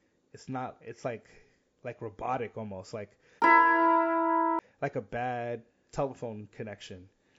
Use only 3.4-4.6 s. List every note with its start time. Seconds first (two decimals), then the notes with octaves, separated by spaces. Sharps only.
3.42 E4 A#4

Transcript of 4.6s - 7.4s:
like a bad telephone connection.